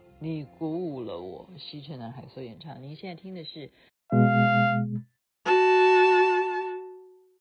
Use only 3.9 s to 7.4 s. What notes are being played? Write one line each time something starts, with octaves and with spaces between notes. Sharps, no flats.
B2 G#3 F5
F#4 A5